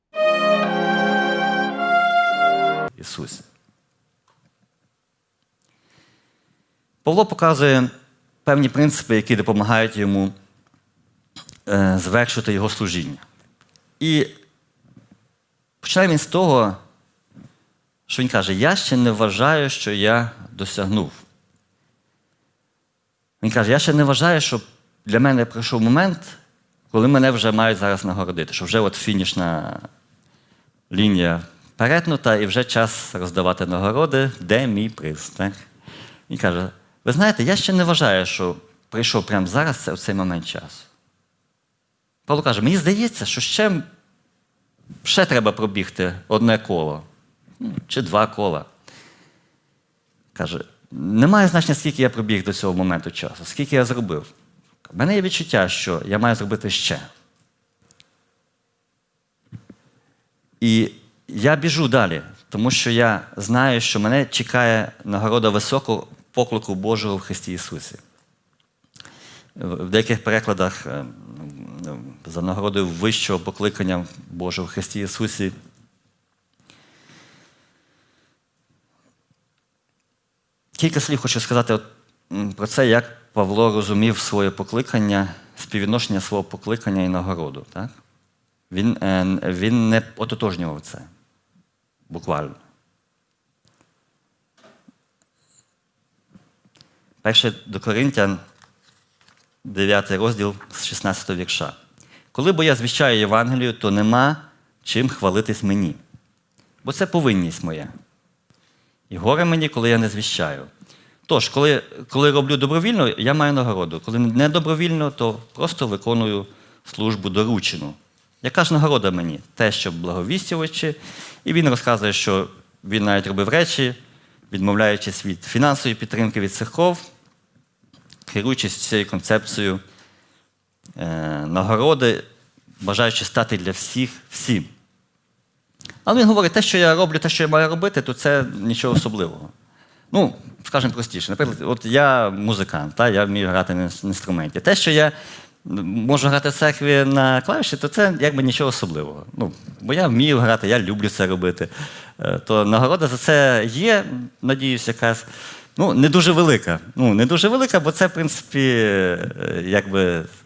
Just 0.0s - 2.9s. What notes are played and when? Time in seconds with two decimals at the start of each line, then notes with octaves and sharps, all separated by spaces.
0.17 F3 G#3 C#4 D#5
0.71 G5
1.76 F5
2.28 D#3 G3 C#4